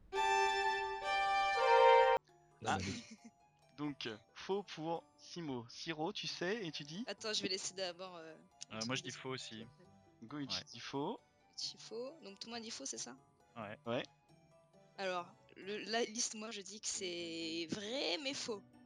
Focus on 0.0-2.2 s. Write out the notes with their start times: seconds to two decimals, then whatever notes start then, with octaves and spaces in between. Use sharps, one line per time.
0.12 G4 A5
1.03 D5 G5
1.57 A#4 C5